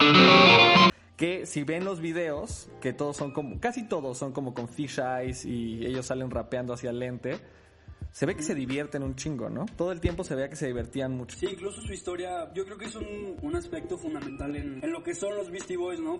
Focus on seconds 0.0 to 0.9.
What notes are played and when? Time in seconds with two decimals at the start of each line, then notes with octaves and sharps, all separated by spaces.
0.01 D3
0.15 F#3 C4
0.28 G4 C#5
0.46 F4 A#4
0.59 F4
0.75 F#3 C6